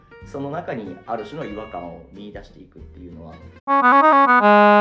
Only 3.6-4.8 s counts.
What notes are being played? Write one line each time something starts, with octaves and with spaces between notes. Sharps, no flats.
C#4
B3
C#4
D#4
C#4
B3
G#3